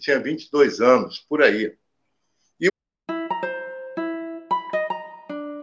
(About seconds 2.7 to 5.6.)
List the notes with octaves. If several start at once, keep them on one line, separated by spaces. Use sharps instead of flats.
E4
A#5
C5
E4
B5
D#5
A#5
D4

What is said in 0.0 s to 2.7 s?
tinha 22 anos, por aí. E